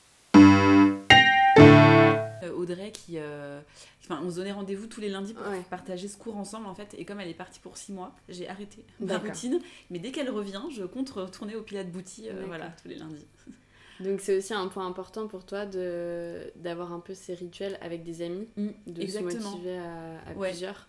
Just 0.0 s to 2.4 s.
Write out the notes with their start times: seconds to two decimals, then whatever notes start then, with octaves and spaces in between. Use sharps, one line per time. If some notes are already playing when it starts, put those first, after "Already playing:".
0.34 G2
1.10 G5 A#6 C7 F7
1.56 A2 D3 A4